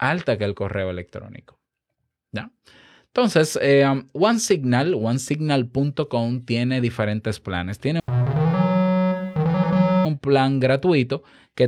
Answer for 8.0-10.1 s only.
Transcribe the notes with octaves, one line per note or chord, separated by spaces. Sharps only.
B2
C#3
D#3
E3
F#3
D#3
E3
F#3
E3
F#3